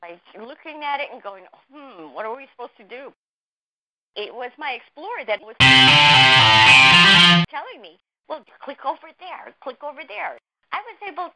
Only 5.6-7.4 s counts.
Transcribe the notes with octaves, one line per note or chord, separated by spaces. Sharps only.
C3
D3
C3
A2
C3
F3
G3
F3